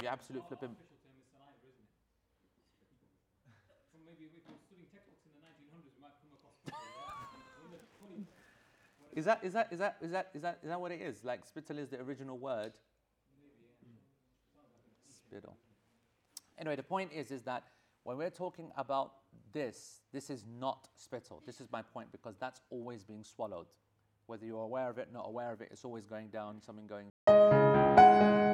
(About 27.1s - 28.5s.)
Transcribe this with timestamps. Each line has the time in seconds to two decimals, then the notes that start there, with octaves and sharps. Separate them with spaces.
27.27 G#3 D#5
27.51 C#3
27.74 C#2
27.97 G#3 F#5
28.21 G#3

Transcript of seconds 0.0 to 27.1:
You're absolute flipping. is saliva, isn't it? so maybe if you're studying textbooks in the 1900s, we might come across spittle. Yeah? When the 20 Is that, is, that, is, that, is, that, is, that, is that what it is? Like spittle is the original word? maybe, yeah. Sounds Spittle. Anyway, the point is, is that when we're talking about this, this is not spittle. This is my point because that's always being swallowed. Whether you're aware of it, not aware of it, it's always going down, something going